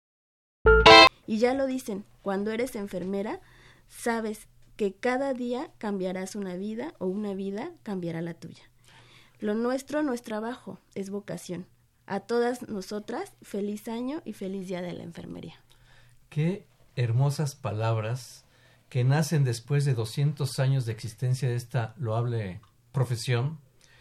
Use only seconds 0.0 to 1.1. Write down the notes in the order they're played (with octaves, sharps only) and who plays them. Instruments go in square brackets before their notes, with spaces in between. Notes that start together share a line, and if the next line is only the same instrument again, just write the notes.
[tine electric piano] A1 A4 F6
[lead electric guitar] E4 [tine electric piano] A4 G5 [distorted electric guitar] C5 C#5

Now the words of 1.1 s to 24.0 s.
Y ya lo dicen, cuando eres enfermera, sabes que cada día cambiarás una vida o una vida cambiará la tuya. Lo nuestro no es trabajo, es vocación. A todas nosotras, feliz año y feliz día de la enfermería. Qué hermosas palabras que nacen después de 200 años de existencia de esta loable profesión.